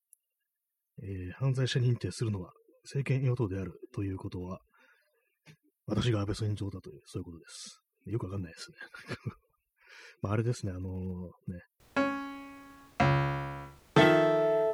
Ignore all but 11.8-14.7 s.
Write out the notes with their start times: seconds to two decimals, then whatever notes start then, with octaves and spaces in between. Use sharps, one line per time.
11.96 C#4
13.00 C#2
13.96 D#3 F3 A4 E5